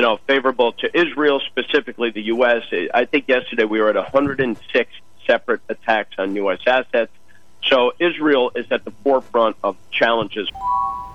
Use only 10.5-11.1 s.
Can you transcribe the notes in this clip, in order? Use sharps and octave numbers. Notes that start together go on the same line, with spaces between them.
G5
B5
C#6